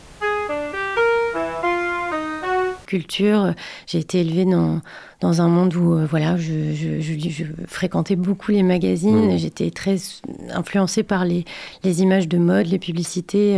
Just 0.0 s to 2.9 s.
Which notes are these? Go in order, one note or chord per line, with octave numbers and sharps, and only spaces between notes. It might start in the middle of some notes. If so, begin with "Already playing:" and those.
G#4
D4
G4
A#4
E3
F4
D#4
F#4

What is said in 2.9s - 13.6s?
culture. J'ai été élevée dans, dans un monde où euh, voilà, je, je, je, je fréquentais beaucoup les magazines. Mmh. J'étais très influencée par les, les images de mode, les publicités.